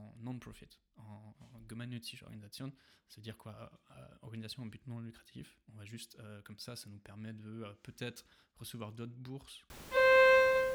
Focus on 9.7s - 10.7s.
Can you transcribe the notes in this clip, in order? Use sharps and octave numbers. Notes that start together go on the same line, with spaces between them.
C5